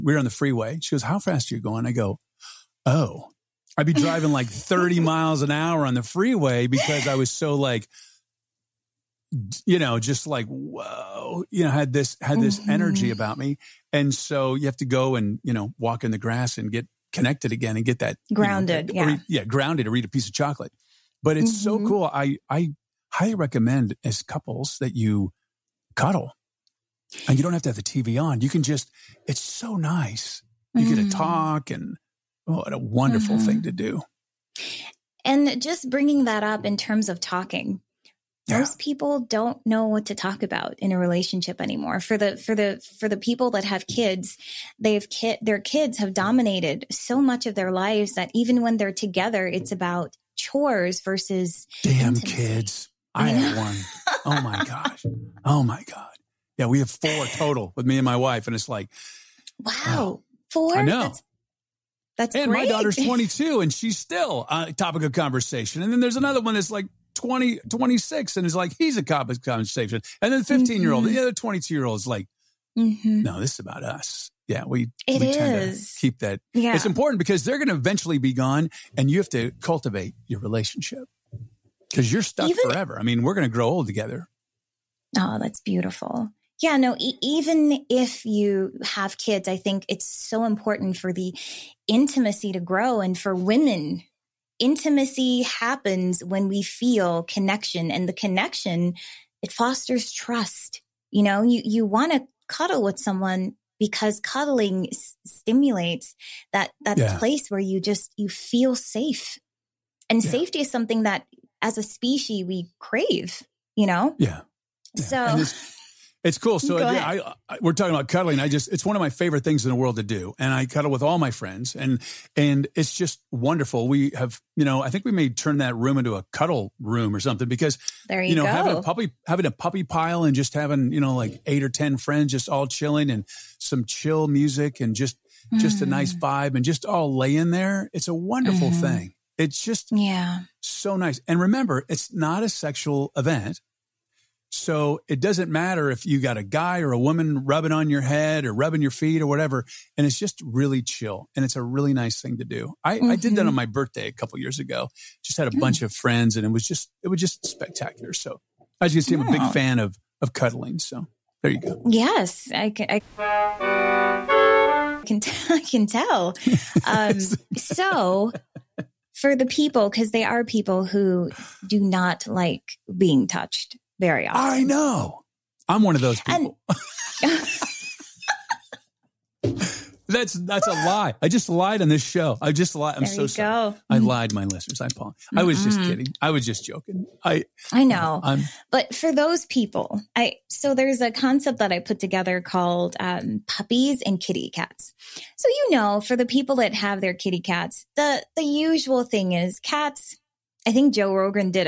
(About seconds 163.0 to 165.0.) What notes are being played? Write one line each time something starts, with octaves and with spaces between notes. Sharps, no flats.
G#3
G3 B3 F#4 D5 F#5
D4 G4 A4 C#5
D4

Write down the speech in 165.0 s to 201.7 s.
can, t- I can tell. Um, so for the people, cause they are people who do not like being touched very often. I know. I'm one of those people. And- that's that's a lie. I just lied on this show. I just lied. I'm there so sorry. Go. I lied, my listeners. I apologize. I was just kidding. I was just joking. I I know. I'm, but for those people, I so there's a concept that I put together called um, puppies and kitty cats. So you know, for the people that have their kitty cats, the the usual thing is cats. I think Joe Rogan did